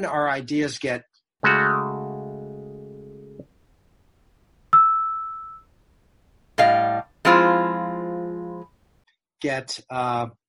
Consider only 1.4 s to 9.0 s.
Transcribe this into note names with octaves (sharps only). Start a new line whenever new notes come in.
C#3 G#3 A3 F#4
E6
A2 G3 D#5 F5
F3 G#3 C4 E4 F4 C5